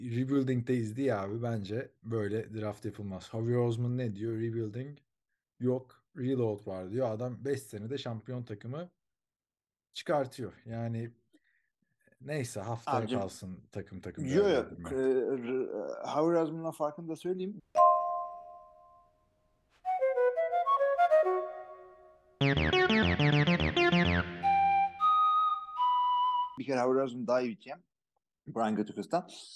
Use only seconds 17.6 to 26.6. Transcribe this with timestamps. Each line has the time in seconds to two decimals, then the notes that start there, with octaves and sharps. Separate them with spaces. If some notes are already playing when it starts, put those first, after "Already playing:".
17.75 D#5 F5 C6
19.86 F#5
20.01 C5
20.15 B4
20.36 E5
20.51 F5
20.66 C#6
20.79 C#5
20.97 F5
21.10 D#5
21.24 F#4
22.41 C#3
22.56 D#2
22.73 F#4
22.89 A3
23.03 F2
23.19 D3
23.32 D3
23.47 F3
23.60 D#2
23.77 F4
23.92 F3
24.05 F2
24.43 G5
25.00 D#6
25.77 B5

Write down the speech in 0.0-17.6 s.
rebuilding'deyiz diye abi bence böyle draft yapılmaz. Javier Osman ne diyor? Rebuilding yok. Reload var diyor. Adam 5 senede şampiyon takımı çıkartıyor. Yani neyse haftaya Abicim, kalsın takım takım Yo yo. değerlendirme. Howard Osman'la farkını da söyleyeyim.